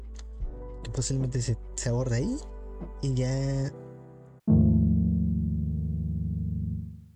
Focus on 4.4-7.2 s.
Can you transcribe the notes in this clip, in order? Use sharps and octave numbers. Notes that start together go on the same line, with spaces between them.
D#2 G#2 D#3 F3 A3